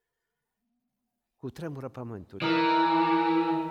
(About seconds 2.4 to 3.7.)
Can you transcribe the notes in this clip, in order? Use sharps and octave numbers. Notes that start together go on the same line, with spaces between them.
E3 D#4 A#4 D#5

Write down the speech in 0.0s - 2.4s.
Cu tremură pământul.